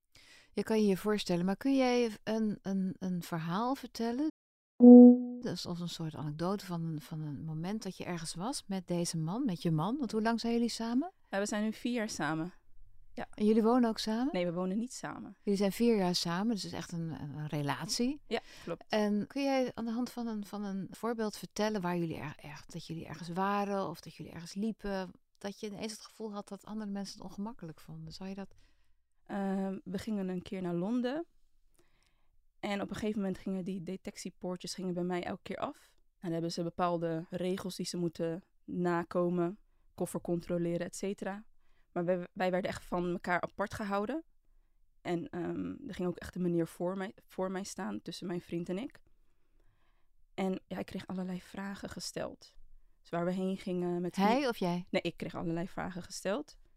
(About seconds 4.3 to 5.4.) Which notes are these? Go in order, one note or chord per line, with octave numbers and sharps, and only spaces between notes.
B3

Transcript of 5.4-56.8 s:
Dus als een soort anekdote van, een- van een moment dat je ergens was met deze man, met je man. Want hoe lang zijn jullie samen? We zijn nu vier jaar samen. En jullie wonen ook samen? Nee, we wonen niet samen. Jullie zijn vier jaar samen, dus het is echt een, een, relatie. Ja, klopt. En kun jij aan de hand van een, van een voorbeeld vertellen waar jullie er, er- dat jullie ergens waren of dat jullie ergens liepen? Dat je ineens het gevoel had dat andere mensen het ongemakkelijk vonden. Zou je dat... Eh, we gingen een keer naar Londen. En op een gegeven moment gingen die detectiepoortjes gingen bij mij elke keer af. En dan hebben ze bepaalde regels die ze moeten nakomen. Koffer controleren, et cetera. Maar wij, wij werden echt van elkaar apart gehouden. En ehm, er ging ook echt een meneer voor mij, voor mij staan, tussen mijn vriend en ik. En ja, ik kreeg allerlei vragen gesteld. Dus waar we heen gingen met... Hij of jij? Nee, ik kreeg allerlei vragen gesteld.